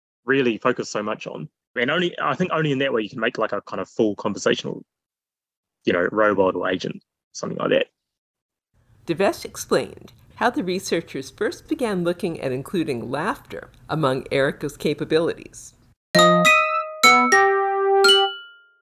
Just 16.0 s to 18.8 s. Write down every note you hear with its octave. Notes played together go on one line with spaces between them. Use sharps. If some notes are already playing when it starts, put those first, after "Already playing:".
F3 D#5 D#6
D#6 E6 B6 D#7
B3 E6 C#7
G4 A#6
F6 F#7